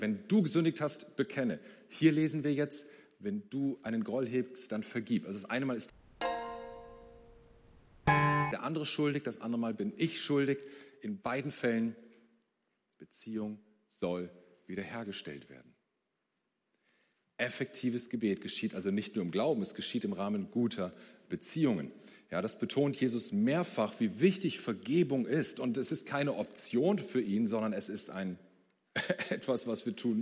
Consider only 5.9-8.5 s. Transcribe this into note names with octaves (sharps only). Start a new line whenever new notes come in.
A#3 C5 A#5
D3 G3 G#5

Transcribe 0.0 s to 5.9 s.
wenn du gesündigt hast, bekenne. Hier lesen wir jetzt, wenn du einen Groll hebst, dann vergib. Also das eine Mal ist